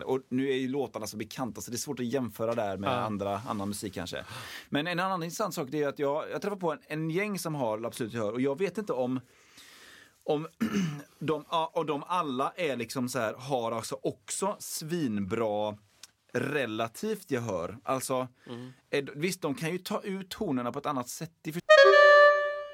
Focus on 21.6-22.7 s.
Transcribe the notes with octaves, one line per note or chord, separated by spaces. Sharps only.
D#5
C#5
G4
D5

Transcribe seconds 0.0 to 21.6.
Och nu är ju låtarna så bekanta så det är svårt att jämföra där med Ja. andra, annan musik kanske. Men en annan intressant sak det är att jag, jag träffar på en, en gäng som har absolut gehör och jag vet inte om om de, och de alla är liksom så här, har alltså också svinbra relativt gehör. Alltså, eh, visst de kan ju ta ut tonerna på ett annat sätt i och för